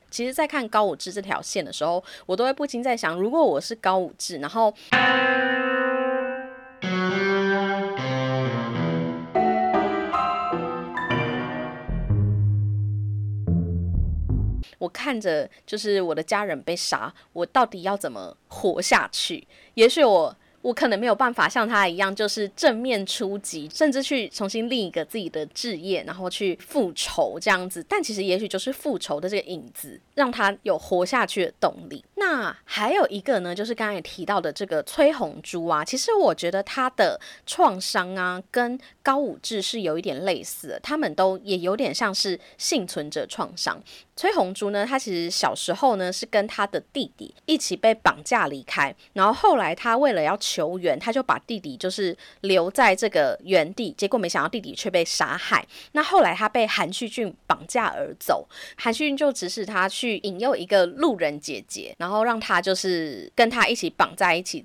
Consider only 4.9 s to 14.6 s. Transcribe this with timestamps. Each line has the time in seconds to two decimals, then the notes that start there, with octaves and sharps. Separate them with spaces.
4.93 B3 C4
6.84 F#3
7.10 G3
7.98 C3
8.45 A#2
8.75 E2
9.35 A3 F#4 E5
9.73 G#3 D#4 E4 G4
10.12 F5 G5 C6 D#6 E6
10.51 F3 B3
10.95 B5 A6
11.10 G1 B2 D#3 F3 D7 F#7
11.88 F1
12.10 G#2
13.47 F2
13.94 D#1
14.29 G#1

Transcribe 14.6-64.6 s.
我看着就是我的家人被杀，我到底要怎么活下去？也许我。我可能没有办法像他一样，就是正面出击，甚至去重新立一个自己的志业，然后去复仇这样子。但其实也许就是复仇的这个影子，让他有活下去的动力。那还有一个呢，就是刚才提到的这个崔红珠啊，其实我觉得他的创伤啊，跟高武志是有一点类似的，他们都也有点像是幸存者创伤。崔红珠呢，他其实小时候呢是跟他的弟弟一起被绑架离开，然后后来他为了要求援，他就把弟弟就是留在这个原地，结果没想到弟弟却被杀害。那后来他被韩旭俊绑架而走，韩旭俊就指使他去引诱一个路人姐姐，然后让他就是跟他一起绑在一起。